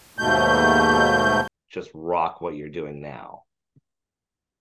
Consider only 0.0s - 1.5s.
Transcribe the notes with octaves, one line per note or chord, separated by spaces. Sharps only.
D#2 G#2 B2 A3 G6